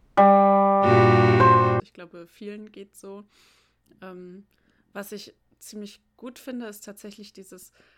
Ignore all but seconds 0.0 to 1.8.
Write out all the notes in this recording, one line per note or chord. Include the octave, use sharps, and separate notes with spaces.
G3
G2 A#2 F#4
C5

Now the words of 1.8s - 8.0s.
Ich glaube, vielen geht so. Ähm, was ich ziemlich gut finde, ist tatsächlich dieses